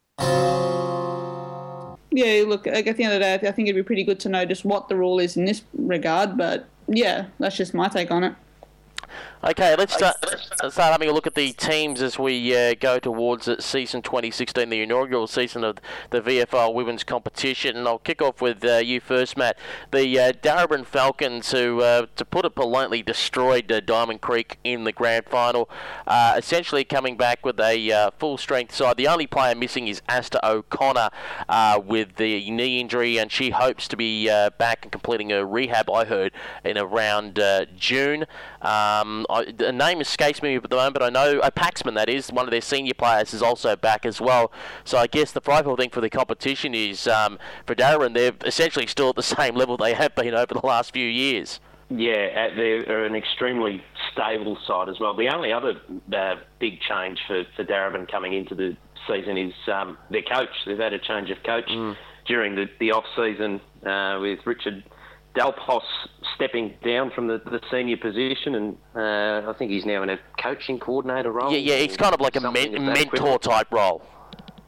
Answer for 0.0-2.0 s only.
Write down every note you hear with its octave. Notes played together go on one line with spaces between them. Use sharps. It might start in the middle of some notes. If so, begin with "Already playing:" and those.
C#3 F#3 C4 F4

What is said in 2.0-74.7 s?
yeah, look, at the end of the day, I think it'd be pretty good to know just what the rule is in this regard. But yeah, that's just my take on it. Okay, let's start, start having a look at the teams as we uh, go towards season 2016, the inaugural season of the VFL Women's Competition. And I'll kick off with uh, you first, Matt. The uh, Darebin Falcons, who, uh, to put it politely, destroyed uh, Diamond Creek in the grand final, uh, essentially coming back with a full strength side. The only player missing is Aasta O'Connor with the knee injury, and she hopes to be back and completing her rehab, I heard, in around June. Um, I, the name escapes me at the moment, but I know uh, Paxman, that is, one of their senior players, is also back as well. So I guess the frightful thing for the competition is um, for Darren, they're essentially still at the same level they have been over the last few years. Yeah, uh, they're an extremely stable side as well. The only other uh, big change for, for coming into the season is um, their coach. They've had a change of coach mm. during the, the off season uh, with Richard Delpos stepping down from the, the senior position, and uh, I think he's now in a coaching coordinator role. Yeah, yeah, he's kind of like a men- mentor type role.